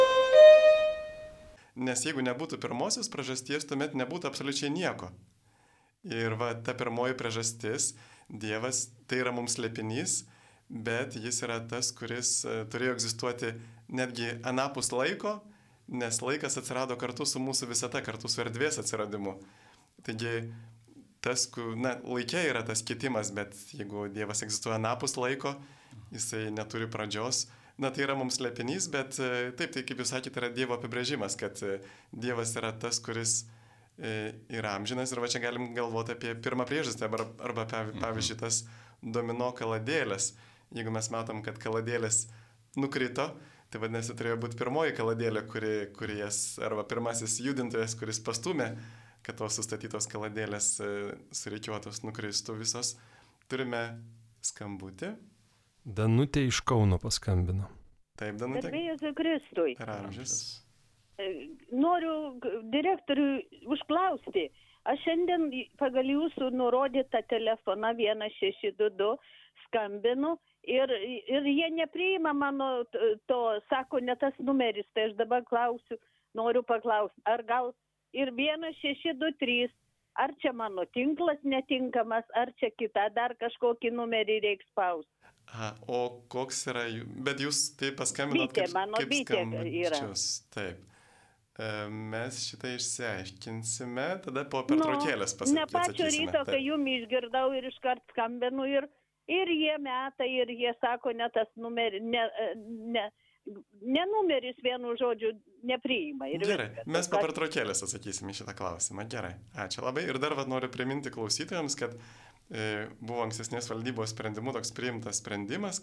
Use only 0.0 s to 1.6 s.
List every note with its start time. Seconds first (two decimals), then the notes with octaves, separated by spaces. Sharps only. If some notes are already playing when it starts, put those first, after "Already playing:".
Already playing: C5
0.34 D#5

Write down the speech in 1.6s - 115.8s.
nes jeigu nebūtų pirmosios priežasties, tuomet nebūtų absoliučiai nieko. Ir va, ta pirmoji priežastis, Dievas, tai yra mums lepinys, bet jis yra tas, kuris e, turėjo egzistuoti netgi anapus laiko, nes laikas atsirado kartu su mūsų visata, kartu su erdvės atsiradimu. Taigi, tas, na, laikė yra tas kitimas, bet jeigu Dievas egzistuoja napus laiko, jisai neturi pradžios, na, tai yra mums lepinys, bet e, taip, tai kaip jūs sakėte, yra Dievo apibrėžimas, kad e, Dievas yra tas, kuris e, yra amžinas ir va čia galim galvoti apie pirmą priežastį arba, arba pavyzdžiui tas domino kaladėlės. Jeigu mes matom, kad kaladėlės nukrito, Tai vadinasi, turėjo būti pirmoji kaladėlė, kuri, kuri jas, arba pirmasis judintojas, kuris pastumė, kad tos sustatytos kaladėlės e, surikiuotos nukristų visos. Turime skambutį. Danutė iš Kauno paskambino. Taip, Danutė. Garbėjus Kristui. Per amžius. E, noriu direktoriui užklausti. Aš šiandien pagal jūsų nurodytą telefoną 1622 skambinu ir, ir jie nepriima mano to, sako, ne tas numeris, tai aš dabar klausiu, noriu paklausti, ar gal ir 1623, ar čia mano tinklas netinkamas, ar čia kita, dar kažkokį numerį reiks spausti. A, o koks yra, bet jūs tai paskambinote bitė, kaip, mano kaip bitė yra. Taip. E, mes šitą išsiaiškinsime, tada po pertraukėlės pasakysime. Ne pačio ryto, kai jum išgirdau ir iškart skambinu ir ir jie meta ir jie sako ne tas numeris, ne, ne, ne numeris vienu žodžiu nepriima. Gerai, viskas. mes po pertraukėlės atsakysime šitą klausimą. Gerai, ačiū labai. Ir dar vad noriu priminti klausytojams, kad e, buvo ankstesnės valdybos sprendimu toks priimtas sprendimas,